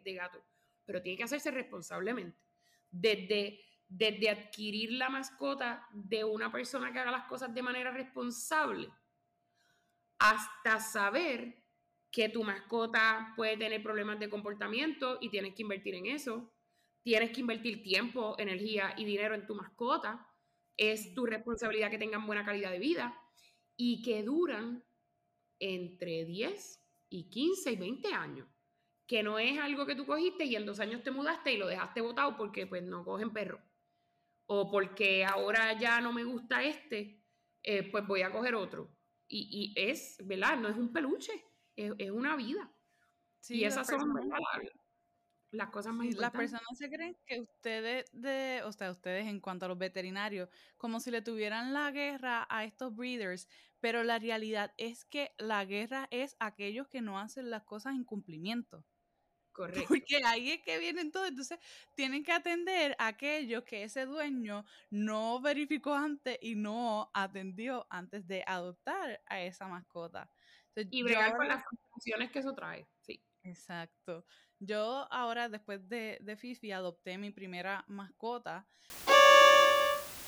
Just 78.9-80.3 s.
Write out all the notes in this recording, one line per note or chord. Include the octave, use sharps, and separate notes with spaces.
C#5 D5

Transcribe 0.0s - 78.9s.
de gato, pero tiene que hacerse responsablemente desde, desde adquirir la mascota de una persona que haga las cosas de manera responsable hasta saber que tu mascota puede tener problemas de comportamiento y tienes que invertir en eso. Tienes que invertir tiempo, energía y dinero en tu mascota. Es tu responsabilidad que tengan buena calidad de vida y que duran entre 10 y 15 y 20 años que no es algo que tú cogiste y en dos años te mudaste y lo dejaste botado porque pues no cogen perro. O porque ahora ya no me gusta este, eh, pues voy a coger otro. Y, es, ¿verdad? No es un peluche, es, una vida. y esas son las, cosas más importantes. Las personas se creen que ustedes, de, o sea, ustedes en cuanto a los veterinarios, como si le tuvieran la guerra a estos breeders, pero la realidad es que la guerra es aquellos que no hacen las cosas en cumplimiento. Correcto. Porque ahí es que vienen todos. Entonces, tienen que atender a aquellos que ese dueño no verificó antes y no atendió antes de adoptar a esa mascota. y bregar con las funciones que eso trae. Sí. Exacto. Yo ahora, después de, de Fifi, adopté mi primera mascota.